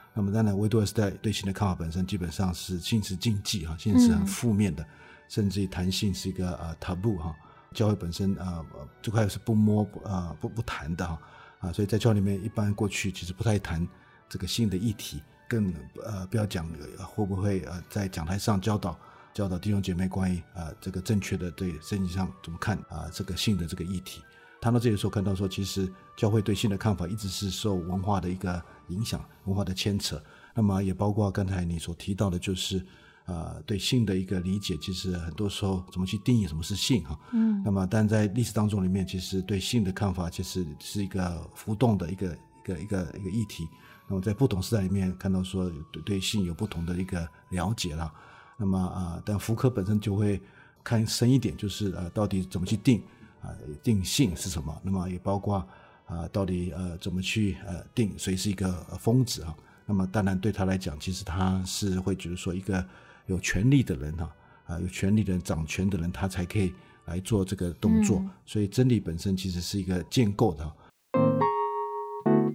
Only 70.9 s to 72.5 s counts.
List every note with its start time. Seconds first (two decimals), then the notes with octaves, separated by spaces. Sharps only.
71.14 A2 D#3 A#3 C4 C5
71.41 G#4 A#5 C#6
72.26 D3 A3 B3 E4 F#4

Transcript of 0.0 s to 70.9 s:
那么当然，维多利亚时代对性的看法本身基本上是性是禁忌哈，性是很负面的。甚至于谈性是一个呃 taboo 哈，教会本身呃这块是不摸呃不不谈的哈啊，所以在教里面一般过去其实不太谈这个性的议题，更呃不要讲会不会呃在讲台上教导教导弟兄姐妹关于啊这个正确的对圣经上怎么看啊这个性的这个议题。谈到这里时候，看到说其实教会对性的看法一直是受文化的一个影响，文化的牵扯，那么也包括刚才你所提到的，就是。呃，对性的一个理解，其实很多时候怎么去定义什么是性哈？嗯，那么但在历史当中里面，其实对性的看法其实是一个浮动的一个一个一个一个议题。那么在不同时代里面，看到说对对性有不同的一个了解了。那么啊，但福柯本身就会看深一点，就是呃，到底怎么去定啊？定性是什么？那么也包括啊，到底呃怎么去呃定谁是一个疯子啊？那么当然对他来讲，其实他是会觉得说一个。有权力的人哈啊，有权力的人、掌权的人，他才可以来做这个动作。所以真理本身其实是一个建构的，